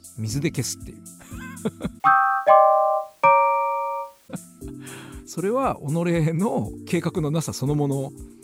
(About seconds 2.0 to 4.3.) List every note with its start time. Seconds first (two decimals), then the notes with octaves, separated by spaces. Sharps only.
2.04 G5 C#6 D#6 E6 G6
2.47 D5 D#5 G5 C6 D6
3.23 C#5 A#5 D6 D7